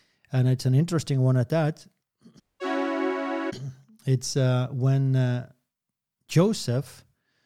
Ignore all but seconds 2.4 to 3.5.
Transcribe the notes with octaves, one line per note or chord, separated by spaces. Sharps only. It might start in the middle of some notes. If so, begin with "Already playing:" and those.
C#4 E4 F#4 C#5